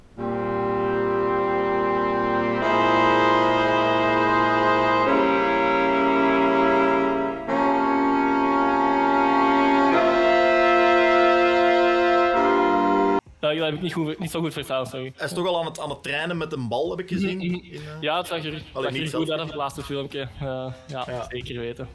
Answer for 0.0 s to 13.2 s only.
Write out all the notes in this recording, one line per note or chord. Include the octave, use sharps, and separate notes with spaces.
A#2 G3 C4
A#2 G#3 E4 G#4 C5
C#3 G3 A#3 C#4 E4
C3 F3 A#3 C#4
A#3 F4 C5 E5
G2 G3 A#3 F4